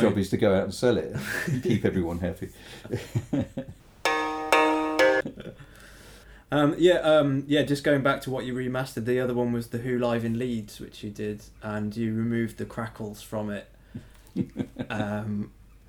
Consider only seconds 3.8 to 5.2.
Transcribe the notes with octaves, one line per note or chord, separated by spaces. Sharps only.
D#3
D#3
C3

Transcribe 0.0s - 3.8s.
job is to go out and sell it, keep everyone happy.